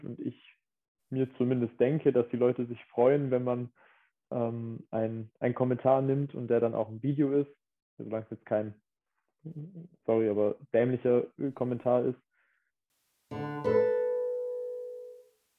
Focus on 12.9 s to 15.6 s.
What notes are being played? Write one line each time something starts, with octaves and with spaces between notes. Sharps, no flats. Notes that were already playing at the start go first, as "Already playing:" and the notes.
D3
A4 B4